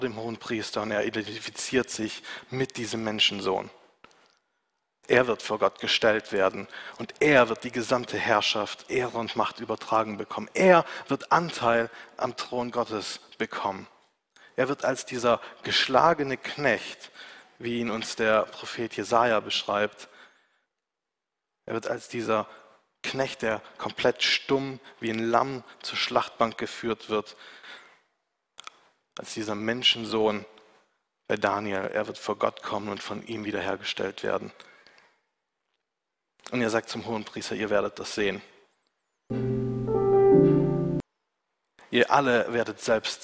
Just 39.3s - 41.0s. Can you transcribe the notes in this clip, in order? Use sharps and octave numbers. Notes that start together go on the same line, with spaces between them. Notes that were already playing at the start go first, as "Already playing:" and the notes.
Already playing: B2 A3 C4 G4
A4
G4
G4
D3 F3 C4 D4
D4